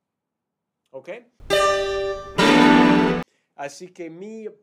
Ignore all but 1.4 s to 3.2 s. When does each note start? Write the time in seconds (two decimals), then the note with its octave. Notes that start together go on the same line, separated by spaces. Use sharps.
1.50 G4 D5
2.38 D3 E3 F3 G3 A3 B3 D4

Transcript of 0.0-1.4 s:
¿Ok?